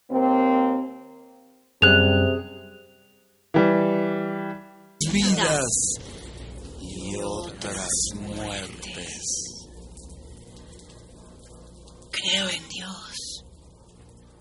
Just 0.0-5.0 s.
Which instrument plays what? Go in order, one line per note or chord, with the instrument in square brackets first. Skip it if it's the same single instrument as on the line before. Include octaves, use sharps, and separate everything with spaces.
[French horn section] D#2 A#3 C4
[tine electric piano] F#2 G3 [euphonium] C3 [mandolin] G#4 F#6 [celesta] F7
[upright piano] E3 G3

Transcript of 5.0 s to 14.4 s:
vidas y otras muertes. Creo en Dios,